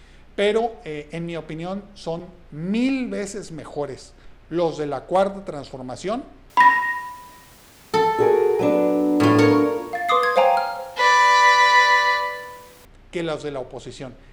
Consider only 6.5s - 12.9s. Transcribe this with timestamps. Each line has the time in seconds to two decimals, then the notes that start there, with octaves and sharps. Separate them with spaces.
6.57 B5 A#6
7.94 A4
8.18 F#4 G#4 A#4
8.59 F#3 B3 D4
9.20 A2 F4
9.38 A#4 C#5
9.93 F5 A6
10.09 B4 C6 D6 D#6 C7
10.23 G#6
10.36 C5 C#5 F5 G5 G#5 A#5
10.57 F6
10.97 B4 D5